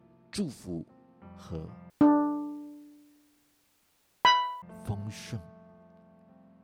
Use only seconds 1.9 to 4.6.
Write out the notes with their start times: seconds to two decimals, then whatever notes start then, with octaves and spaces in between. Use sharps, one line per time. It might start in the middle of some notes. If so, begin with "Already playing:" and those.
2.01 D4
4.25 B5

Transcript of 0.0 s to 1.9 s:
祝福和